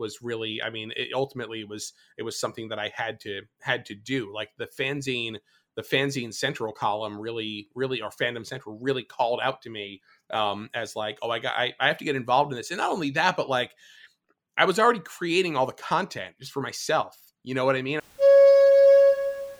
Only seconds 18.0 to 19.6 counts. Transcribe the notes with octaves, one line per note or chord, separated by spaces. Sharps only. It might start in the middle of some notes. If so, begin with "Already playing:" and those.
C#5